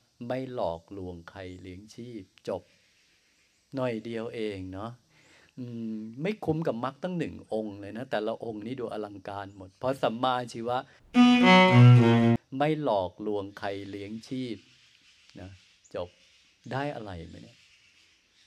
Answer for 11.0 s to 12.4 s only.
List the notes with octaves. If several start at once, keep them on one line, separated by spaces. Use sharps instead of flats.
B3
F#3
B2
A#2